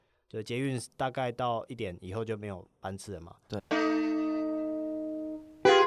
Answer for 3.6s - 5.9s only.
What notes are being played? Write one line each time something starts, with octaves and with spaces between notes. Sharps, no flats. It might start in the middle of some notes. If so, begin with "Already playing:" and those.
A3 D#4
F4 G4 G#4 B4